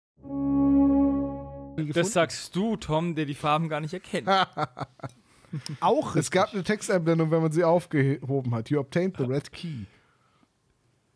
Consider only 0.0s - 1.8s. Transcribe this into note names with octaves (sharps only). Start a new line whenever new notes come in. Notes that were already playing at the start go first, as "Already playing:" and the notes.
C#2 C#4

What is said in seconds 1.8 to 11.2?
nie gefunden. das sagst du, Tom, der die Farben gar nicht erkennt. auch Es gab eine Texteinblendung, wenn man sie aufgehoben hat. You obtained the red key.